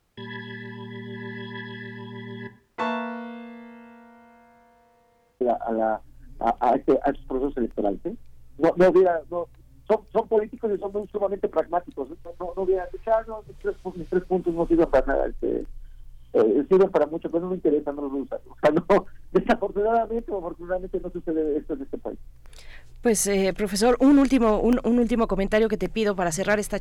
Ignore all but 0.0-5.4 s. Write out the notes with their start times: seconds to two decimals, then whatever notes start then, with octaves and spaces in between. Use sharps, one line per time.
0.17 A#2 G3 A5 B5 G#6
2.78 A#3 B4 E5 A5 C#6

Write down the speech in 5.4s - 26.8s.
a, la, a, la, a, este, a estos procesos electorales. No, no hubiera, no, son, son políticos y son sumamente pragmáticos. No, no, hubieran dicho, ah, no, mis tres, mis tres puntos no sirven para nada. Este, eh, sirve para mucho, pero no me interesa, no los usan. O sea, no, desafortunadamente o afortunadamente no sucede esto en este país. Pues eh, profesor, un último un, un, último comentario que te pido para cerrar esta